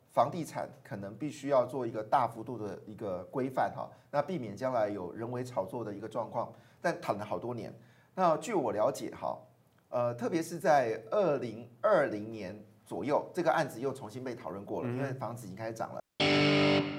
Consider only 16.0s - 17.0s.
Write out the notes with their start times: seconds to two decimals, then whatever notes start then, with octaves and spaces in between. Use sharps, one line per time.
16.20 D3 G3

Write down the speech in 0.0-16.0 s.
房地产可能必须要做一个大幅度的一个规范哈，那避免将来有人为炒作的一个状况，但谈了好多年。那据我了解哈，呃，特别是在二零二零年左右，这个案子又重新被讨论过了，因为房子已经开始涨了。